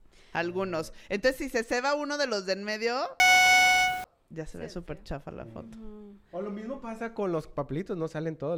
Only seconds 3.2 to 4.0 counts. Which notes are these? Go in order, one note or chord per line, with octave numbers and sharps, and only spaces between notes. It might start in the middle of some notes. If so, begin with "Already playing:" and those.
Already playing: F#5